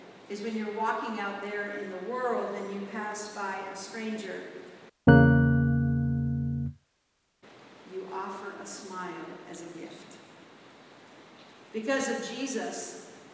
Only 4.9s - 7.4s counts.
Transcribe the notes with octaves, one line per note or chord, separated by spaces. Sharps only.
E2 C#3 A#3 F#6